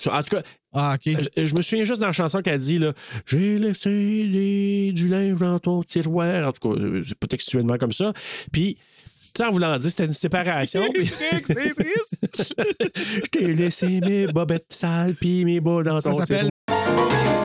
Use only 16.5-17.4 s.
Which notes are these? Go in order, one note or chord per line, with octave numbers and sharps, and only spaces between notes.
G2 A4 F5 A#5
D3 F3 G#3 A#3 F6
F4 A#4 B4 B5 C#6
C2 C3 G#4 A4 G#6
G#3 D4 D#4 F4